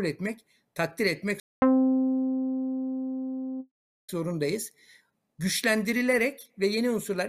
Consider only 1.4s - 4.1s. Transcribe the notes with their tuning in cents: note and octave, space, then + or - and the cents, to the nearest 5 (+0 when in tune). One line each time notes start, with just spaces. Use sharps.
C4 -5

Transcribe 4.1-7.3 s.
zorundayız. Güçlendirilerek ve yeni unsurlar